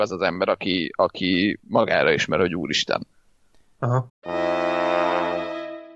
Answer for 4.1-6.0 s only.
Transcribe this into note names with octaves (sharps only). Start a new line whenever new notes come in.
F2 E4 D#5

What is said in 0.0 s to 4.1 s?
az az ember, aki, aki magára ismer, hogy úristen. Aha.